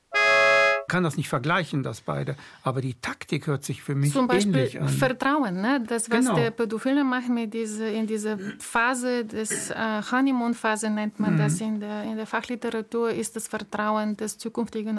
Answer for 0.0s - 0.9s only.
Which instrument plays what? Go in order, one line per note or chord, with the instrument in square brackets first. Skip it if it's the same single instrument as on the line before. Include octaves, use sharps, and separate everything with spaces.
[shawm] G#4 [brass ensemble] C#5 E5